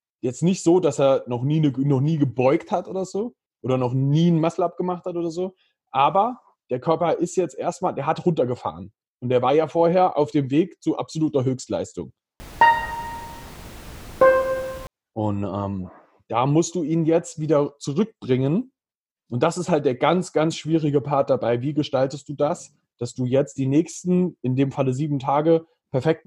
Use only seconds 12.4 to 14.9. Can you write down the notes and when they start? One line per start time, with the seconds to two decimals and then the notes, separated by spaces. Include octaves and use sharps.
12.61 A#5
14.21 C5